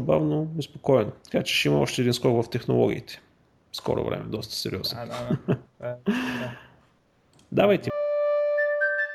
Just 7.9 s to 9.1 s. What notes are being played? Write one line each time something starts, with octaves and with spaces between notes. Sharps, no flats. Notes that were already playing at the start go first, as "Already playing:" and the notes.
Already playing: D5
A6
G6
A6